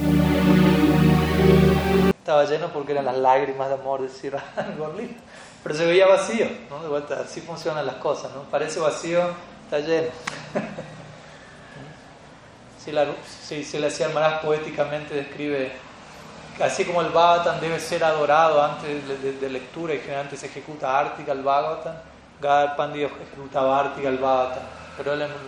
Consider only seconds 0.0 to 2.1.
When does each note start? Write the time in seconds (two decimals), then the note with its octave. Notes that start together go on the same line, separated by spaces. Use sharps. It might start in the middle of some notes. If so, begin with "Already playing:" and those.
Already playing: D#2 D#3 F#3 D4
0.28 D#4
0.69 D#2 D#3 F#3 F#4
1.11 G4
1.52 D#2 D3 F#3 G4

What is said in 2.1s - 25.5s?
estaba lleno porque eran las lágrimas de amor de Sri Gorlita. Pero se veía vacío, ¿no? De vuelta, así funcionan las cosas, ¿no? Parece vacío, está lleno. si, la, si le hacía más poéticamente describe así como el Bhagavatam debe ser adorado antes de, lectura y generalmente se ejecuta Ártica el Bhagavatam, Gadar Pandi ejecutaba Ártica el Bhagavatam, pero él en